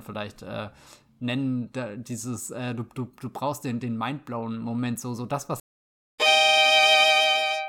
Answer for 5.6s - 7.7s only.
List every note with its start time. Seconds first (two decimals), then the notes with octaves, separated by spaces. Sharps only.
6.20 D#5 G5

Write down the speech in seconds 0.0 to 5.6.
vielleicht äh, nennen, da, dieses, äh, du, du, du brauchst den, den Mindblown-Moment, so, so das, was